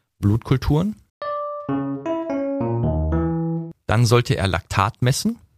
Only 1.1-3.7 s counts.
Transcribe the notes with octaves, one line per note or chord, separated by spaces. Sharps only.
D5
C#3
E4
C#4
A#2
D#2
E3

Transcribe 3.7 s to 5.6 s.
Dann sollte er Laktat messen.